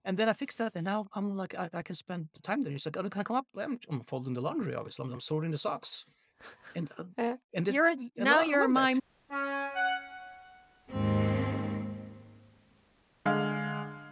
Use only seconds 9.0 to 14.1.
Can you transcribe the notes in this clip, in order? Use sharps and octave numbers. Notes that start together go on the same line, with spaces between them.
C#4
F#5
D#2 G#2 C4
D3 G#3 F5 F6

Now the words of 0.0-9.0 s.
and then I fixed that, and now I'm like I, I can spend the time there. He's like, oh, can I come up? I'm, I'm folding the laundry, obviously. I'm, I'm sorting the socks, and uh, Uh, and it- You're I now lo- I you're love my that.